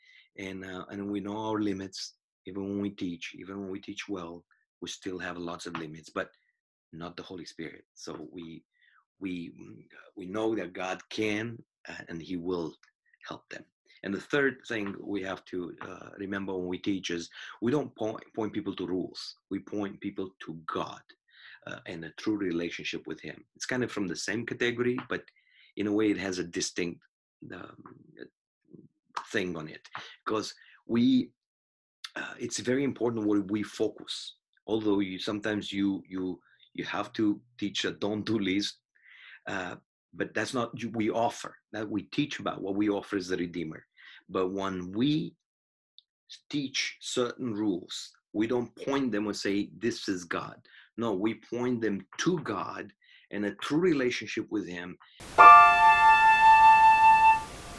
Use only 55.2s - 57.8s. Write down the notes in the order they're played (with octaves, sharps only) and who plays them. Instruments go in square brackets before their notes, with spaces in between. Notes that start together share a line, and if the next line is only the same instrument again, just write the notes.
[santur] F5 D6 [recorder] A5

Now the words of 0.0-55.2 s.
And uh, and we know our limits. Even when we teach even when we teach well we still have lots of limits but not the holy spirit. So we we we know that god can uh, and he will help them and the third thing we have to uh, remember when we teach is we don't point, point people to rules. We point people to God uh, and a true relationship with Him. It's kind of from the same category, but in a way it has a distinct um, thing on it because we. Uh, it's very important where we focus. Although you sometimes you you you have to teach a don't do list, uh, but that's not we offer. That we teach about what we offer is the redeemer. But when we teach certain rules we don't point them and say this is god. No we point them to god and a true relationship with him